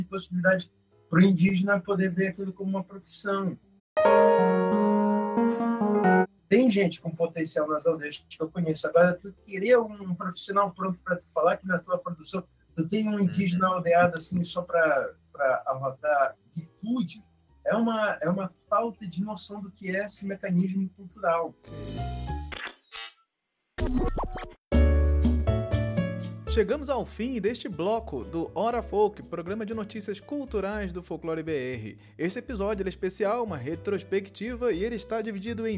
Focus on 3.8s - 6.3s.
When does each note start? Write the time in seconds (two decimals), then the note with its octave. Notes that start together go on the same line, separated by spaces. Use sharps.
3.97 D#5
4.05 G#3 A#4 C#5
4.38 F#3
4.71 G#3
5.37 A#3
5.60 A#3
5.81 G#3
5.95 G#4
6.04 F#3 F#4 A#4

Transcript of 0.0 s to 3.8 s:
de possibilidade para o indígena poder ver aquilo como uma profissão,